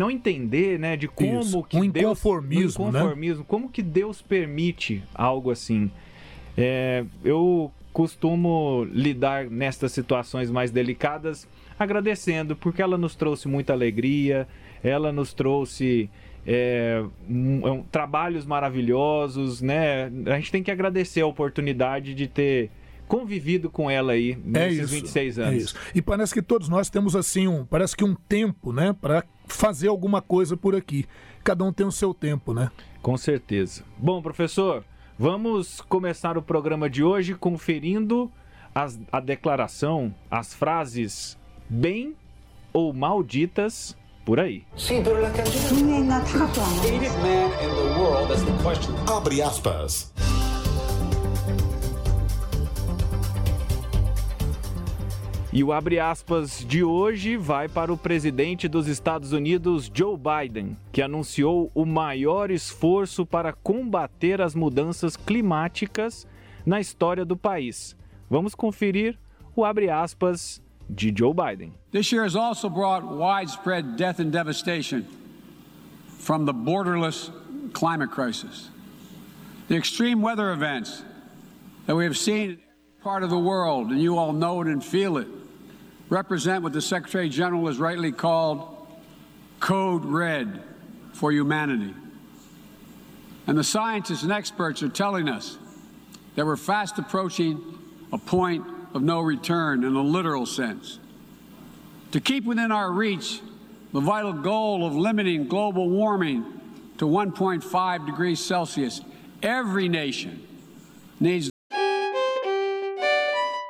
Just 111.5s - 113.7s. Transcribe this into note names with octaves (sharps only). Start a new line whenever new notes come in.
G4 G#5
C5
G4
D5 F#5
B5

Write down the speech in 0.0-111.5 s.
não entender, né, de como Isso, que um Deus, inconformismo, um né? inconformismo, como que Deus permite algo assim. É, eu costumo lidar nestas situações mais delicadas agradecendo, porque ela nos trouxe muita alegria, ela nos trouxe é, um, um, trabalhos maravilhosos, né? A gente tem que agradecer a oportunidade de ter convivido com ela aí nesses é isso, 26 anos. É isso. E parece que todos nós temos assim um, parece que um tempo, né, para fazer alguma coisa por aqui. Cada um tem o seu tempo, né? Com certeza. Bom, professor, vamos começar o programa de hoje conferindo as, a declaração, as frases bem ou malditas por aí. Abre aspas. E o abre aspas de hoje vai para o presidente dos Estados Unidos, Joe Biden, que anunciou o maior esforço para combater as mudanças climáticas na história do país. Vamos conferir o abre aspas de Joe Biden. This year has also brought widespread death and devastation from the borderless climate crisis. The extreme weather events that we have seen in part of the world, and you all know it and feel it represent what the Secretary General has rightly called Code Red for humanity. And the scientists and experts are telling us that we're fast approaching a point of no return in a literal sense. To keep within our reach the vital goal of limiting global warming to 1.5 degrees Celsius, every nation needs